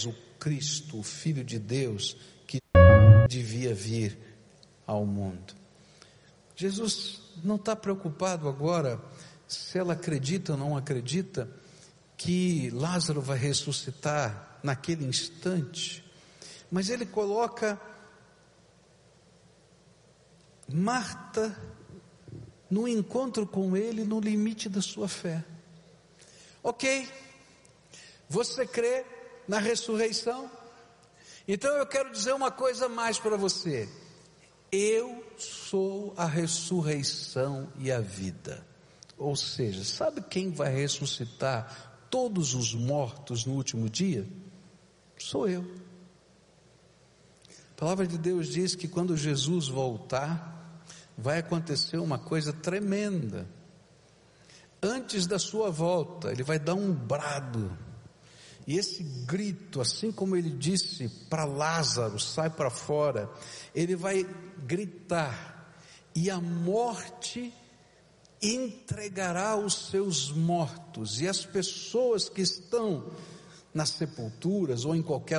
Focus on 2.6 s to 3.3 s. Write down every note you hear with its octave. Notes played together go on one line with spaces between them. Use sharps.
F2 C#5
G#2
A#2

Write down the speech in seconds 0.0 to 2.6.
o Cristo, o Filho de Deus, que